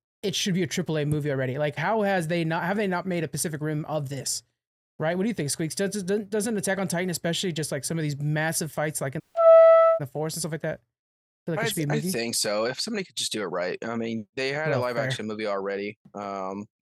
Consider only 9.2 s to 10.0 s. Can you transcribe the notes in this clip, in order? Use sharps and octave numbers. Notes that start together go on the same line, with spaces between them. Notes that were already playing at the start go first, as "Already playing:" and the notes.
E5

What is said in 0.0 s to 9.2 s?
it should be a AAA movie already. Like how has they not have they not made a Pacific Rim of this? Right? What do you think, Squeaks? Does, doesn't Attack on Titan, especially just like some of these massive fights like in